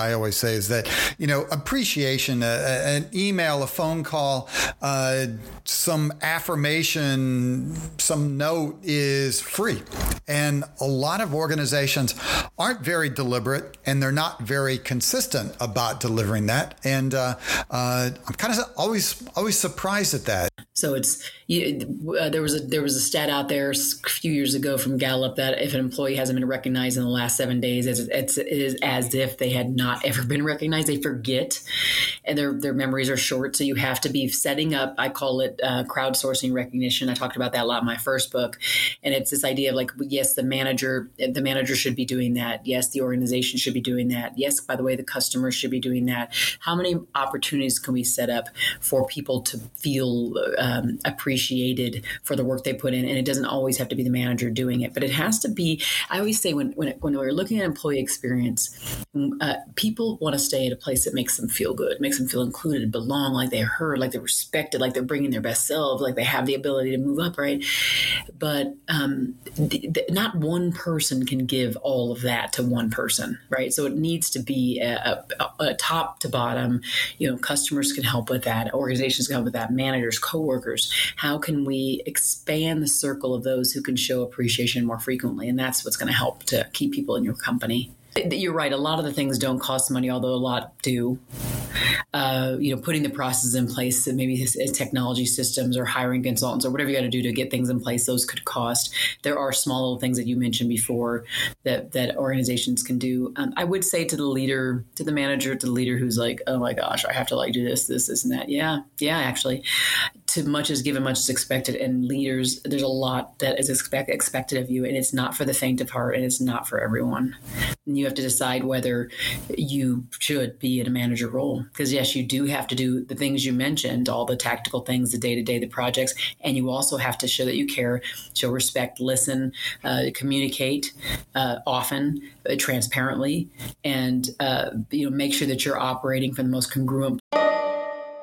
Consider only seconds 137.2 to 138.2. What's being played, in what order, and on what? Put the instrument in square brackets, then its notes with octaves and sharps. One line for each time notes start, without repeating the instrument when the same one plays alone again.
[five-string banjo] D4 D#5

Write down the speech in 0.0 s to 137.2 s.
I always say is that you know appreciation, uh, an email, a phone call, uh, some affirmation, some note is free, and a lot of organizations aren't very deliberate and they're not very consistent about delivering that, and uh, uh, I'm kind of always always surprised at that. So it's you, uh, there was a there was a stat out there a few years ago from Gallup that if an employee hasn't been recognized in the last seven days, it's, it's it is as if they had not ever been recognized. They forget, and their their memories are short. So you have to be setting up. I call it uh, crowdsourcing recognition. I talked about that a lot in my first book, and it's this idea of like yes, the manager the manager should be doing that. Yes, the organization should be doing that. Yes, by the way, the customer should be doing that. How many opportunities can we set up for people to feel um, appreciated for the work they put in? And it doesn't always have to be the manager doing it, but it has to be. I always say when when, it, when we're looking at employee experience, uh, people want to stay at a place that makes them feel good, makes them feel included, belong, like they're heard, like they're respected, like they're bringing their best selves, like they have the ability to move up, right? But um, th- th- not one person can give all of that to one person, right? So it needs to be a, a, a top to bottom. You know, customers can help with that, organizations can help with that, managers, coworkers. How can we expand the circle of those who can show appreciation more frequently? And that's what's going to help to keep people in your company. You're right. A lot of the things don't cost money, although a lot do. Uh, you know, putting the processes in place, maybe technology systems or hiring consultants or whatever you got to do to get things in place, those could cost. There are small little things that you mentioned before that that organizations can do. Um, I would say to the leader, to the manager, to the leader who's like, oh my gosh, I have to like do this, this, this, and that. Yeah, yeah, actually, to much is given, much is expected. And leaders, there's a lot that is expect, expected of you, and it's not for the faint of heart, and it's not for everyone. And you have to decide whether you should be in a manager role. Because yes, you do have to do the things you mentioned, all the tactical things, the day to day, the projects, and you also have to show that you care, show respect, listen, uh, communicate uh, often, uh, transparently, and uh, you know make sure that you're operating from the most congruent